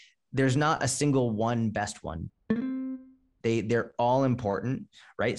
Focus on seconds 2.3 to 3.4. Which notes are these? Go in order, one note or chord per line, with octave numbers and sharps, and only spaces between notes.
A3
A#3
C4